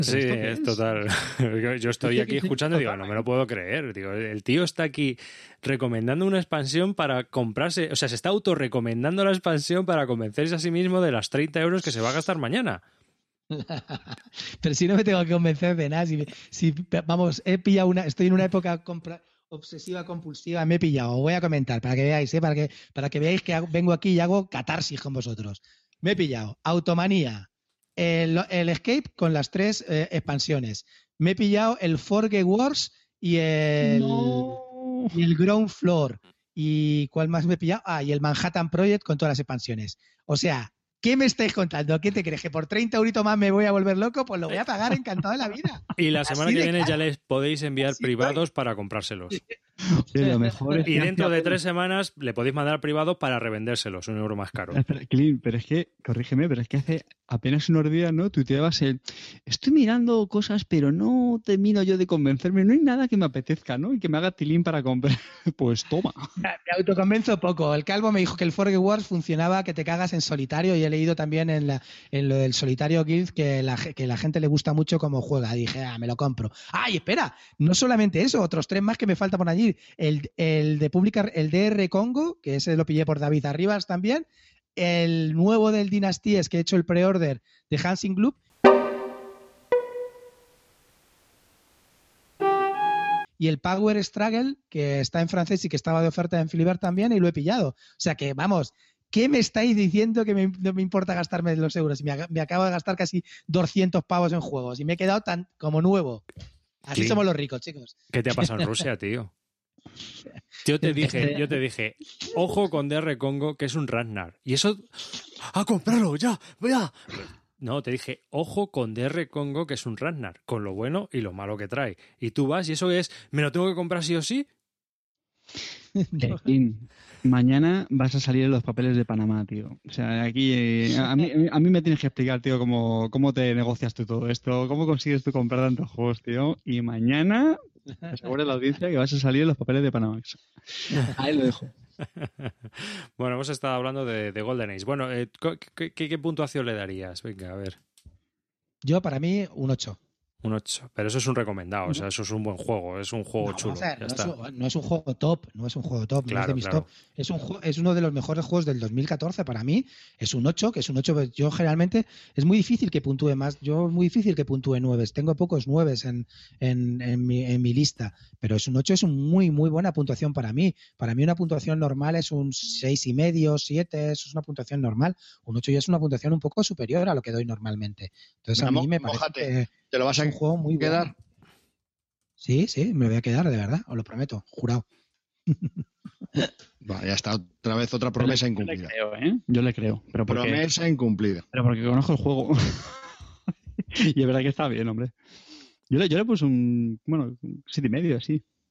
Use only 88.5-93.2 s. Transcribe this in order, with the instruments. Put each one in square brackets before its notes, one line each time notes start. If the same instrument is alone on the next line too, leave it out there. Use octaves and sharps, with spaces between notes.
[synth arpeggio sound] B3 G4 C5 D5 D#5 A#5
B4
[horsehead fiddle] G4
G#5